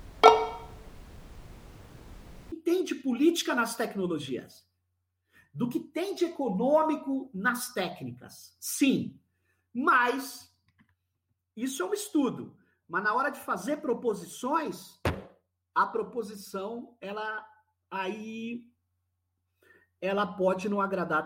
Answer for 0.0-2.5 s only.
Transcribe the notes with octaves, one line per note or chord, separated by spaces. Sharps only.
A4 F#5 A#5